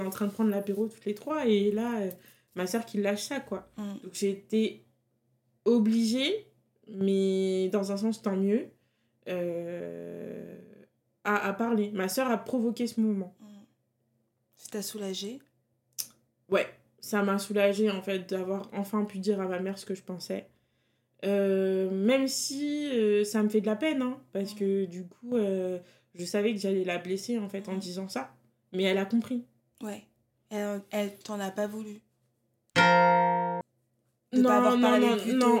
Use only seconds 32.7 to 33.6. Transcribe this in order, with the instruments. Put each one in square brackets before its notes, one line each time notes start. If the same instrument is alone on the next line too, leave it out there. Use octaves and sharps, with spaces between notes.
[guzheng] F3 A#4